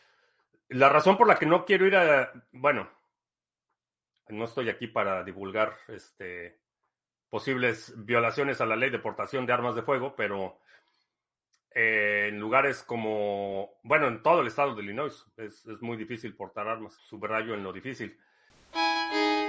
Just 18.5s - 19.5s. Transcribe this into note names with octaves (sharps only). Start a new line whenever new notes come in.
E4 G#5
D#4 G#4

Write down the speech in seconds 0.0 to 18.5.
La razón por la que no quiero ir a, bueno, no estoy aquí para divulgar este, posibles violaciones a la ley de portación de armas de fuego, pero eh, en lugares como, bueno, en todo el estado de Illinois es, es muy difícil portar armas, subrayo en lo difícil.